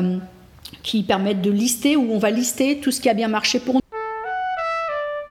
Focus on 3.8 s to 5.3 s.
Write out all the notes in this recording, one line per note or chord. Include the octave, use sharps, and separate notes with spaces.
A4
F#5
E5
D5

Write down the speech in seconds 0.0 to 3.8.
Qui permettent de lister, où on va lister tout ce qui a bien marché pour